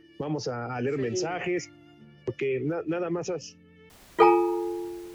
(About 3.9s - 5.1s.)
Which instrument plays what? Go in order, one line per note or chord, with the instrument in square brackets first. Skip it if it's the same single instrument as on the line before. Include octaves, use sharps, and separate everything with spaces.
[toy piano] F4 A4 G#5 A#5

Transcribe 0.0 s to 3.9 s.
vamos a, a leer Sí. mensajes, porque na- nada más as-